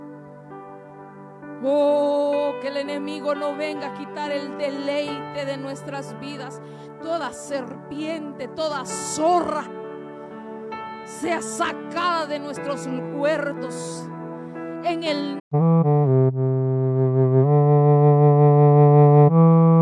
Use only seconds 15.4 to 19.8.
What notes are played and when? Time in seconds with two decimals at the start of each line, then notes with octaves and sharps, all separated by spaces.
15.53 D3
15.60 E3
15.83 D3
16.07 C3
16.30 C3
17.45 D3
19.29 E3